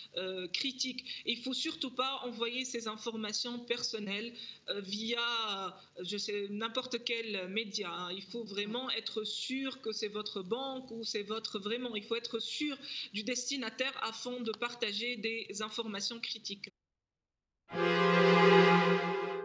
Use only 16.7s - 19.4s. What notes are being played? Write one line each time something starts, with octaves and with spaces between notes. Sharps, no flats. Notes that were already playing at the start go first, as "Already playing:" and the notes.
F3 F4 G4 G#4 B4 C5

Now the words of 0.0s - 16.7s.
euh, critiques. il faut surtout pas envoyer ces informations personnelles euh, via, je sais, n'importe quel média. Hein. Il faut vraiment être sûr que c'est votre banque ou c'est votre vraiment. Il faut être sûr du destinataire afin de partager des informations.